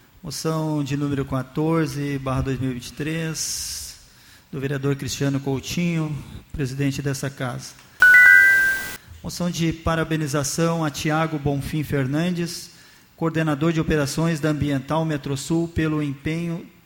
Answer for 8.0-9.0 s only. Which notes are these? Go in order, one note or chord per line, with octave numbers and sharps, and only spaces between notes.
F#6
B6
G6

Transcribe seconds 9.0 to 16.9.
Moção de parabenização a Tiago Bonfim Fernandes, coordenador de operações da Ambiental Metrosul, pelo empenho,